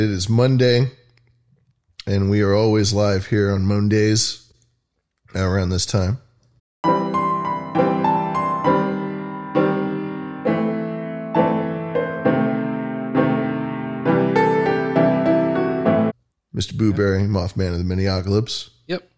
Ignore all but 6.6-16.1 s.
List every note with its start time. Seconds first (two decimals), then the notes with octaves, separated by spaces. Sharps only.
6.84 E3 G3 C4 B5
7.14 C6
7.45 B5
7.75 E3 G3 C4 G5
8.04 A5
8.35 C6
8.64 D#3 G3 C4 B5
9.55 D#3 G3 C4
10.45 E3 A3 C4
11.34 E3 A3 C4 A5
11.95 C5
12.25 C3 D#3 A3 C4
13.15 C3 D#3 A3 C4
14.05 C3 E3 G3 B4
14.36 A4
14.66 G4
14.96 C3 E3 G3 E4
15.26 E4
15.55 F#4
15.85 A2 E3 A3 C4 E4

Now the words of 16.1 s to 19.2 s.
Mr. Booberry, Mothman of the Miniocalypse, Yep.